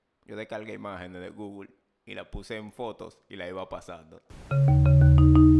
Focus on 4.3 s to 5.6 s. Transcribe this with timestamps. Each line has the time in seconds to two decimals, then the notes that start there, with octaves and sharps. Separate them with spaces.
4.51 C#3
4.68 D#2
4.85 C#3
5.02 D#2
5.18 D#4
5.36 D#4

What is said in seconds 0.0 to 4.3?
Yo descargué imágenes de Google y las puse en fotos y la iba pasando.